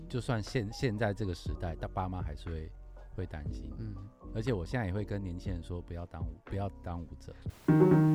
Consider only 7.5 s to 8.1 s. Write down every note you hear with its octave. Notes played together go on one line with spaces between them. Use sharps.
D#3
F#3
D#3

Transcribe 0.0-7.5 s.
就算现现在这个时代，但爸妈还是会会担心。嗯，而且我现在也会跟年轻人说，不要当舞，不要当舞者。